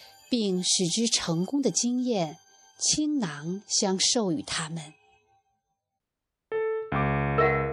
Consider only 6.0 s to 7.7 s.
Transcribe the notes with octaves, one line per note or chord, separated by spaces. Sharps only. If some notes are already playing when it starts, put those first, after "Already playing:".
A4
C#2 D6
A#4 E5 F#5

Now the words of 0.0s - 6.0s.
并使之成功的经验倾囊相授予他们。